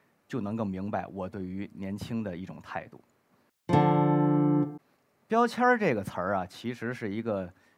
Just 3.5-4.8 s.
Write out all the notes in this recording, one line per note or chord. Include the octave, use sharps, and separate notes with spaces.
D3 F3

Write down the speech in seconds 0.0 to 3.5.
就能够明白我对于年轻的一种态度。